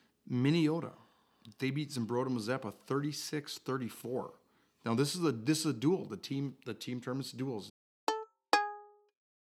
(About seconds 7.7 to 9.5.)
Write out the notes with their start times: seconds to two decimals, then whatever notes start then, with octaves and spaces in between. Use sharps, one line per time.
8.08 A4
8.53 G#4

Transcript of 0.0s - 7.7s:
Minneota. They beat Zumbrota Mazeppa 36-34. Now this is a this is a duel. The team the team tournament's duels.